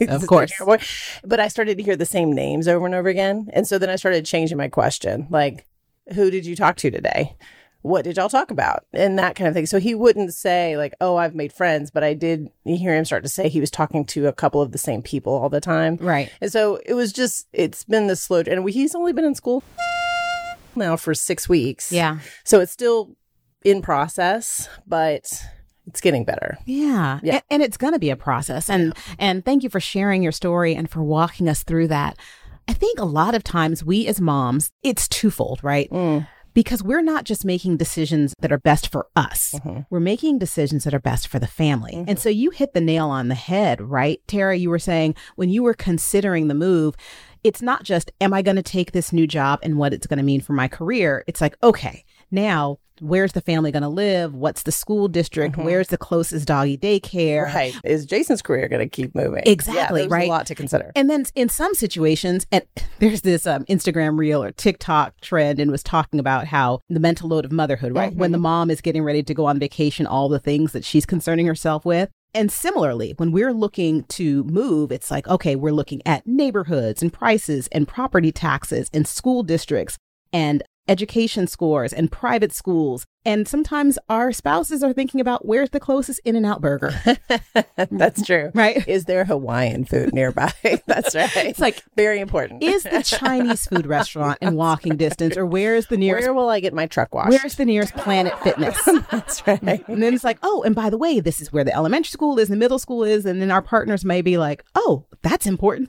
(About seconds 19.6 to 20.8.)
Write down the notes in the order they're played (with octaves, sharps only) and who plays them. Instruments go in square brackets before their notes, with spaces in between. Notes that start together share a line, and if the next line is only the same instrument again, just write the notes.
[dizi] F5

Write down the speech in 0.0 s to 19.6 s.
Of course. But I started to hear the same names over and over again. And so then I started changing my question like, Who did you talk to today? What did y'all talk about and that kind of thing so he wouldn't say like oh i've made friends but i did hear him start to say he was talking to a couple of the same people all the time Right. and so it was just it's been the slow and he's only been in school